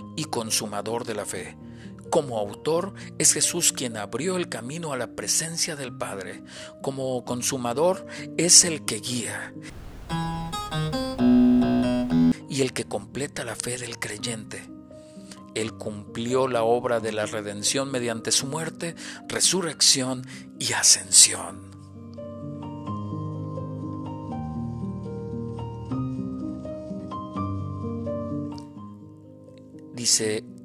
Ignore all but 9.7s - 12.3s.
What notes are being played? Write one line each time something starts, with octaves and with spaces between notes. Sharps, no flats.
E3
G#4
D#3
C4
B1
B1
B2
E2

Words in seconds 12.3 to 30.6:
y el que completa la fe del creyente. Él cumplió la obra de la redención mediante su muerte, resurrección y ascensión. Dice,